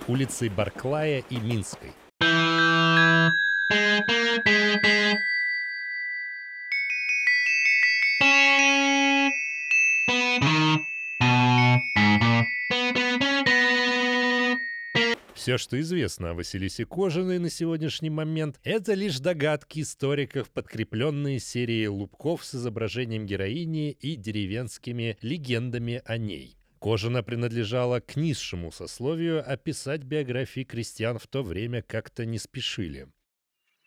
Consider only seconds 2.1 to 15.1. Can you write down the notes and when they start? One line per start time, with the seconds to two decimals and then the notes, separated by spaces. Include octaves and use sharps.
2.21 E3 G6
2.58 G6
2.97 G#6
3.71 G#3
4.09 A#3
4.46 G#3 B6
4.84 G#3 B6
6.72 C#7
6.90 D#7
7.09 D#7
7.27 B6
7.46 E7
7.65 C#7
7.83 B6
8.02 C#7
8.21 C#4 E7
8.59 D#7
9.71 E7
10.09 B3
10.42 C#3
10.46 D#3
11.21 B2 D#7
11.58 C#7
11.96 G#2 B6
12.21 A#2
12.71 B3
12.96 B3
13.21 C#4
13.46 B3 A#6
14.96 A#3 B6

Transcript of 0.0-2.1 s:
улицей Барклая и Минской.